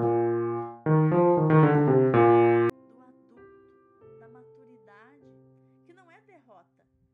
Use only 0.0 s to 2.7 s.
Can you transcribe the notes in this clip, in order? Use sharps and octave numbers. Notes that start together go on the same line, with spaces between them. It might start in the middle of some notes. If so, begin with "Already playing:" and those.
Already playing: A#2
D#3
F3
D#3
D#3
D3
D3
C3
A#2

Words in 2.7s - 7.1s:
do adulto, da maturidade, que não é derrota,